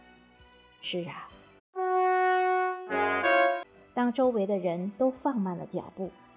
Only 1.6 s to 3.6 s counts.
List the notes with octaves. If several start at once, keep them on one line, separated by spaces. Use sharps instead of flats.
F#4
F#2 G#3
E4 F4 C5 C#5